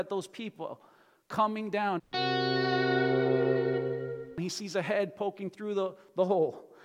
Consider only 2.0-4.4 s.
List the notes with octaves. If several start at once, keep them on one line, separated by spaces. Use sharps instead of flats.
C3 F#4 A#4